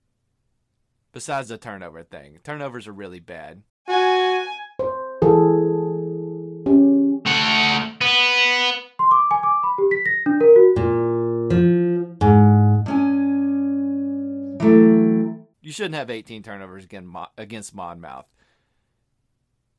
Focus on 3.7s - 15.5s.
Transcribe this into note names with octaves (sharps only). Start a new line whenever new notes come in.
F#4 G#5
C5
E3 G#4 A4
C#4 G4
A3 F#5
B3
C6
D6
G#5
D6
B5
G4
B6
A#6
D4
A#4
F#4
A#2
F3
G#2
G2 C#4 G#5
E3 F#3 A3 G5